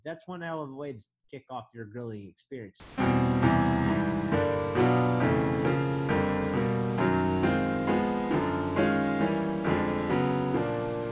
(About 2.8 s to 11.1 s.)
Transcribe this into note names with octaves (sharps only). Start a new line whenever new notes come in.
E2 B2 G3 C4
E2 C3 E3 G3
G#2 E3 G3
G2 D3 G3 A#3 D4
B2 F#3 B3 D4 F4
F2 C#3 E3 A3
C#3 F3 A#3
F2 D3 G3 A#3
B2 G3 A#3
F#2 D#3 F#3
D#3 G#3 C4 F4
F3 G#3 B3
F#2 D3 F3
D#3 G#3 C#4 F4
E3 G3 A#3 C#4
F2 D3 F3 G#3
C#3 F#3 B3
A#2 F3 A#3 D4